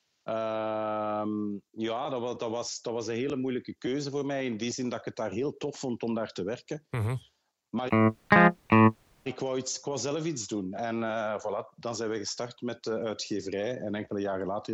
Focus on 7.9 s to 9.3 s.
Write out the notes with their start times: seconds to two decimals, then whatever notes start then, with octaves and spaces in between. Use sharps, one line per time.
7.92 A2
8.32 F3 G#3
8.72 A2